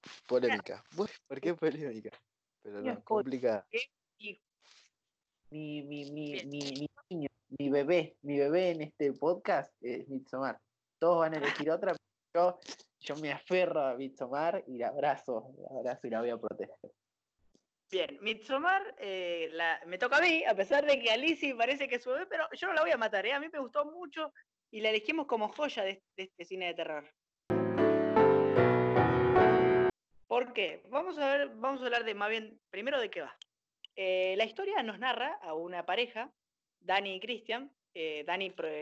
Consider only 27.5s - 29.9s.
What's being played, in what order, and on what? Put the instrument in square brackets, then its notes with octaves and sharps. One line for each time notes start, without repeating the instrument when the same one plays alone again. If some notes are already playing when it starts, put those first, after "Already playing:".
Already playing: [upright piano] A1 A2 F#3 C4
A2 F#3 A3 D4
[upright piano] G2 D3 G3 C4 [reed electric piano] A4
[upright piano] B1 B2 F#3 B3
[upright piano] F#1 E2 B2 [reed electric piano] F#4
[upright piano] C2 B2 F#3 A3 [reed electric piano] F#4